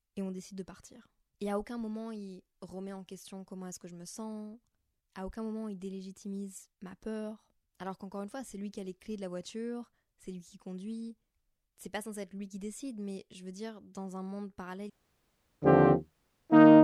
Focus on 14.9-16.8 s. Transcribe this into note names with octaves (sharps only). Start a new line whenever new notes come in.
D#2 D3 F3 C4 G4
D#3 A#3 D#4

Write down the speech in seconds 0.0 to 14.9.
et on décide de partir. Et à aucun moment il remet en question comment est-ce que je me sens, à aucun moment il délégitimise ma peur, alors qu'encore une fois c'est lui qui a les clés de la voiture, c'est lui qui conduit, c'est pas censé être lui qui décide, mais je veux dire, dans un monde parallèle,